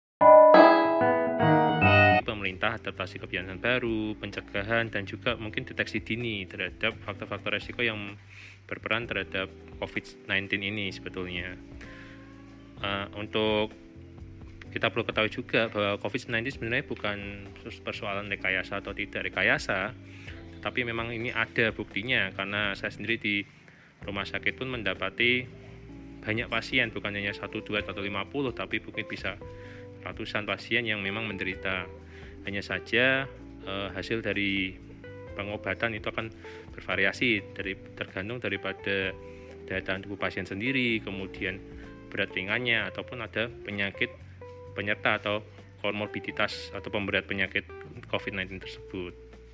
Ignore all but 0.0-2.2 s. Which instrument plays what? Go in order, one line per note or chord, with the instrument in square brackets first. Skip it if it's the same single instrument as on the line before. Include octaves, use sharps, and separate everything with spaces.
[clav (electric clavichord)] D4 [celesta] D#5 G5 B5
[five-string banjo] E4 G#4 [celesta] E5 G5
[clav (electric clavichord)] B3
[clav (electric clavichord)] D#3 A#3 [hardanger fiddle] F#5
[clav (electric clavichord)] G2 [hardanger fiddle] D#5 F#5 [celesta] E7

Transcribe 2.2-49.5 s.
pemerintah adaptasi kebiasaan baru, pencegahan dan juga mungkin deteksi dini terhadap faktor-faktor resiko yang berperan terhadap COVID-19 ini sebetulnya. Eh, untuk kita perlu ketahui juga bahwa COVID-19 sebenarnya bukan persoalan rekayasa atau tidak rekayasa, tapi memang ini ada buktinya karena saya sendiri di rumah sakit pun mendapati banyak pasien bukan hanya satu dua atau 50 tapi mungkin bisa ratusan pasien yang memang menderita hanya saja eh, hasil dari pengobatan itu akan bervariasi dari tergantung daripada daya tahan tubuh pasien sendiri kemudian berat ringannya ataupun ada penyakit penyerta atau komorbiditas atau pemberat penyakit COVID-19 tersebut.